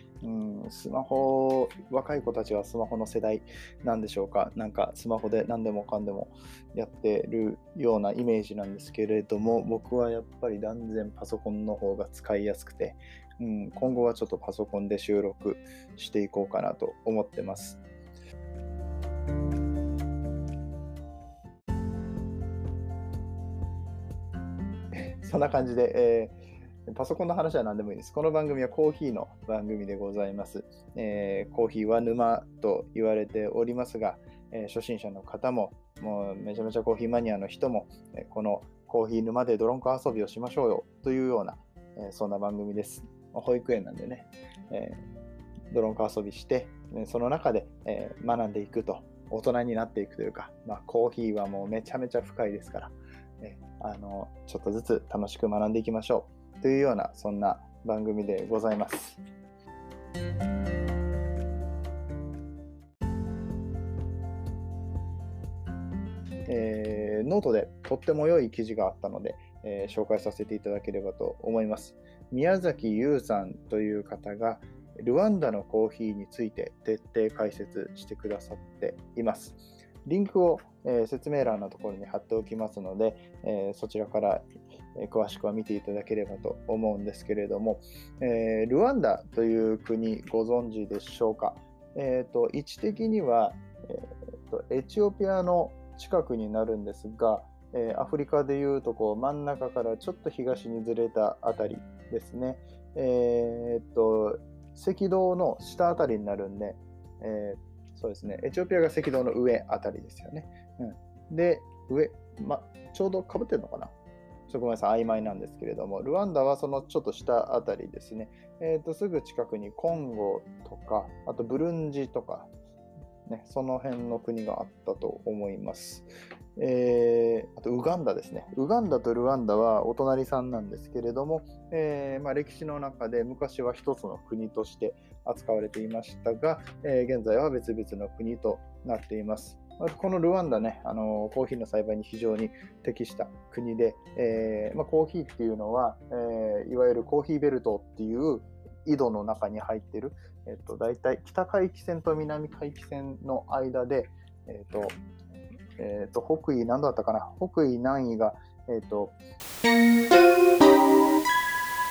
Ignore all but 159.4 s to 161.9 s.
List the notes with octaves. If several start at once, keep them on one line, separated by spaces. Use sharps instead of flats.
A#3 A#6 C#7
F4 F#4 C5 D#7
C#4 D#4 G4 A#5 B5
B5 G#6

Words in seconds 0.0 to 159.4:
うん、スマホ、若い子たちはスマホの世代なんでしょうか？なんかスマホで何でもかんでもやってるようなイメージなんですけれども、僕はやっぱり断然パソコンの方が使いやすくて、うん、今後はちょっとパソコンで収録していこうかなと思ってます。そんな感じで、えーパソコンの話は何でもいいです。この番組はコーヒーの番組でございます。えー、コーヒーは沼と言われておりますが、えー、初心者の方も、もうめちゃめちゃコーヒーマニアの人も、えこのコーヒー沼でドロンコ遊びをしましょうよというような、えそんな番組です。保育園なんでね、えドロンコ遊びして、その中で、え学んでいくと、大人になっていくというか、まあ、コーヒーはもうめちゃめちゃ深いですから、えあのちょっとずつ楽しく学んでいきましょう。というようなそんな番組でございます。えー、ノートでとっても良い記事があったので、えー、紹介させていただければと思います。宮崎優さんという方がルワンダのコーヒーについて徹底解説してくださっています。リンクを、え、説明欄のところに貼っておきますので、え、そちらから、え、詳しくは見ていただければと思うんですけれども、えルワンダという国ご存知でしょうか？えーと、位置的には、えーと、エチオピアの近くになるんですが、えアフリカでいうとこう真ん中からちょっと東にずれたあたりですね。えー、と赤道の下あたりになるんで、えーそうですね。エチオピアが赤道の上あたりですよね。うん、で、上、ま、ちょうどかぶってるのかな？ちょっとごめんなさい、曖昧なんですけれども、ルワンダはそのちょっと下あたりですね。えっ、ー、と、すぐ近くにコンゴとか、あとブルンジとか、ね、その辺の国があったと思います。えー、あとウガンダですね。ウガンダとルワンダはお隣さんなんですけれども、えー、まあ、歴史の中で昔は一つの国として扱われていましたが、えー、現在は別々の国となっています。このルワンダね、あのコーヒーの栽培に非常に適した国で、えー、まあ、コーヒーっていうのは、えー、いわゆるコーヒーベルトっていう井戸の中に入ってる、えっと、大体北海域線と南海域線の間で、えっと、えっと、北緯何度だったかな？北緯南緯が、えっと、